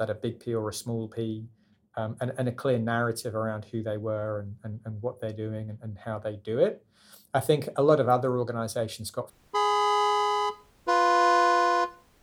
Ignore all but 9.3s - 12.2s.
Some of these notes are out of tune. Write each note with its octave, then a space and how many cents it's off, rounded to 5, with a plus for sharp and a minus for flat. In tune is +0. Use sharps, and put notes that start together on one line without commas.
G#4 +0 B5 +30
F4 +0 B4 +0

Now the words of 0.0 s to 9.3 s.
that a big p or a small p um, and, and a clear narrative around who they were and, and, and what they're doing and, and how they do it. I think a lot of other organizations got